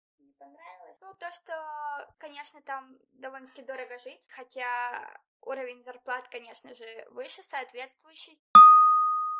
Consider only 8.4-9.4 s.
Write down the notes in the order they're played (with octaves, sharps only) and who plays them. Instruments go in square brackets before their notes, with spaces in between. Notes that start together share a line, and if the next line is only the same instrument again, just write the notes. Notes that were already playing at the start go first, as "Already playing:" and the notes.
[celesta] D#6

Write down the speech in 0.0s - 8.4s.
Не понравилось? Ну, то, что, конечно, там довольно-таки дорого жить, хотя Уровень зарплат, конечно же, выше, соответствующий,